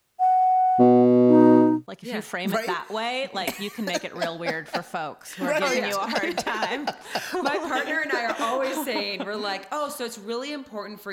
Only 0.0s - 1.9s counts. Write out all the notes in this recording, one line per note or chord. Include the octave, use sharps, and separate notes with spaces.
F#5
B2
D#4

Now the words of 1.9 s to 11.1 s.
Like if Yeah. you frame Right. it that way, like you can make it real weird for folks who are Right. giving you a hard time. My partner and I are always saying, we're like, oh, so it's really important for